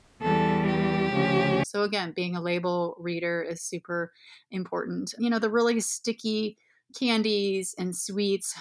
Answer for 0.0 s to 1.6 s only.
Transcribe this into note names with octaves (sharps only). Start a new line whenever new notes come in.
E2 E3 G3 A4
G4
D2 C#3 F3 C#4